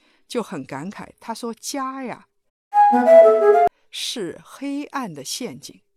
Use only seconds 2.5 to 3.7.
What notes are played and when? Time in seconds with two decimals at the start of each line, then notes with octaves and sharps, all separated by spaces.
2.74 G#5
2.92 B3
3.06 E5
3.23 A4
3.40 G#4
3.53 F5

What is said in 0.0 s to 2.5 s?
就很感慨，他说：“家呀。”